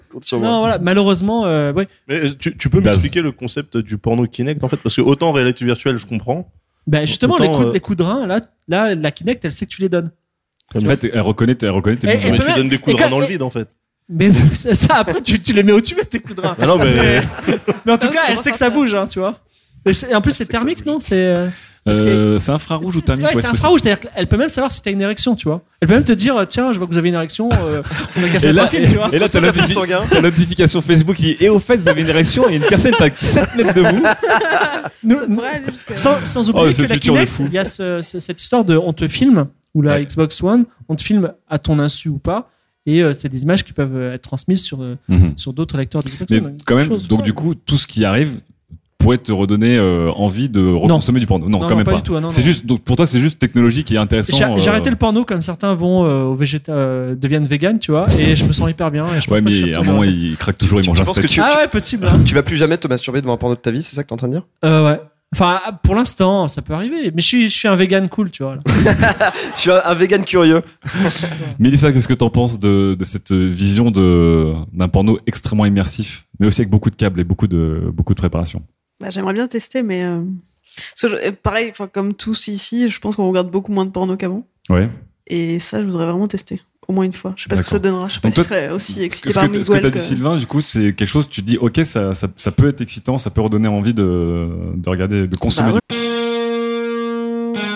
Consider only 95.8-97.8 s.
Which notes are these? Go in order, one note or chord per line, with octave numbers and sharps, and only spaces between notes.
A#3
G#3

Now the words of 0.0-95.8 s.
Non, voilà, malheureusement, euh, ouais. Mais euh, tu, tu peux m'expliquer le concept du porno Kinect en fait? Parce que autant réalité virtuelle je comprends. Ben justement, Autant, les, coups, euh, les coups de rein, là, là, la Kinect, elle sait que tu les donnes. En fait, elle reconnaît, elle reconnaît tes et Mais tu même- donnes des coups de rein dans le vide en fait. Mais ça, après, tu, tu les mets où tu veux tes coups de rein. Ah non, mais- mais en tout Ça, cas, elle sait que ça bouge, hein, tu vois. Et, en plus, c'est thermique, non? C'est. euh, Euh, c'est infrarouge ou thermique Ouais, ouais, c'est infrarouge, c'est-à-dire qu'elle peut même savoir si t'as une érection, tu vois. Elle peut même te dire, tiens, je vois que vous avez une érection, euh, on a se Et là, tu vois. et là, t'as la notification Facebook qui dit, et au fait, vous avez une érection et une personne est à 7 mètres de vous. Nous- sans, sans oublier Oh, ce que la de Kinect, il y a ce- ce- cette histoire de on te filme, ou la Xbox One, on te filme à ton insu ou pas, et euh, c'est des images qui peuvent être transmises sur, euh, Mhm. sur d'autres lecteurs d'Xbox Mais quand même, chose donc du coup, tout ce qui arrive pourrait te redonner euh, envie de reconsommer du porno. Non, Non, quand non, même pas pas. du tout, non, c'est juste, donc pour toi, c'est juste technologie qui est intéressant. J'ai j'ai euh, arrêté le porno comme certains vont euh, au végéta, euh, deviennent vegan, tu vois, et je me sens hyper bien. Et je pense Ouais, pas que je mais à un moment, il craque toujours, il mange un steak. tu, Ah ouais, possible. hein. tu vas plus jamais te masturber devant un porno de ta vie, c'est ça que t'es en train de dire? Euh, ouais. Enfin, pour l'instant, ça peut arriver. Mais je suis, je suis un vegan cool, tu vois. Je suis un, un vegan curieux. Mélissa, qu'est-ce que t'en penses de, de cette vision de d'un porno extrêmement immersif, mais aussi avec beaucoup de câbles et beaucoup de beaucoup de préparation? Bah, J'aimerais bien tester, mais. euh, parce que je- pareil, enfin, comme tous ici, je pense qu'on regarde beaucoup moins de porno qu'avant. Ouais. Et ça, je voudrais vraiment tester. Au moins une fois. Je sais pas ce que ça donnera. Je sais pas si serais aussi Ce excité que, par ce que t'as que- dit Sylvain, du coup, c'est quelque chose, tu te dis, ok, ça, ça, ça peut être excitant, ça peut redonner envie de, de regarder, de consommer Bah ouais.